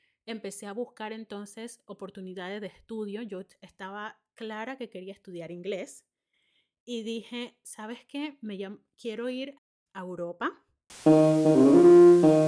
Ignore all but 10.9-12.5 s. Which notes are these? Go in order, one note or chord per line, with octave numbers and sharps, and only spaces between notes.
D#3
D#3
C3
C#3
F3
F3
D#3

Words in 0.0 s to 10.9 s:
empecé a buscar entonces oportunidades de estudio. Yo estaba clara que quería estudiar inglés y dije, ¿sabes qué? Me quiero ir a Europa